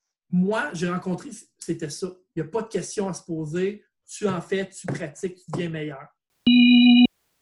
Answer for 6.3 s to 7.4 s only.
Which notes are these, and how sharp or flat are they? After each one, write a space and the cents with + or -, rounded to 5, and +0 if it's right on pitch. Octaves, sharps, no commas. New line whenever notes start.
B3 -25